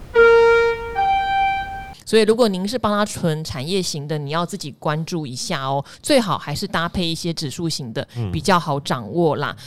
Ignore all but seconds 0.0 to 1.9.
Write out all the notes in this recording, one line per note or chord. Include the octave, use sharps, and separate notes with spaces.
A#4
G5